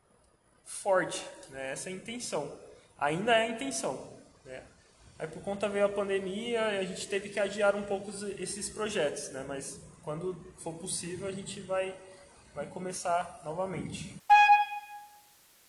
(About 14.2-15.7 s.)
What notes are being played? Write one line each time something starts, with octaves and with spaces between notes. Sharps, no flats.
G#5